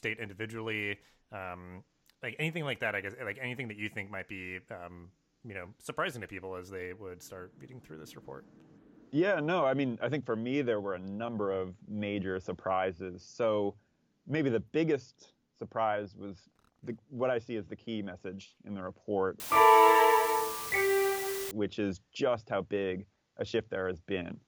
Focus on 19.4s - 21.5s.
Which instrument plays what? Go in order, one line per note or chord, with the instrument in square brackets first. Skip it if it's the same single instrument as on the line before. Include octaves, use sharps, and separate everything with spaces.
[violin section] E4 A4 A#4 [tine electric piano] D6
[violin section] G4 [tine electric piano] B6 C#7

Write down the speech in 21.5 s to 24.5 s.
which is just how big a shift there has been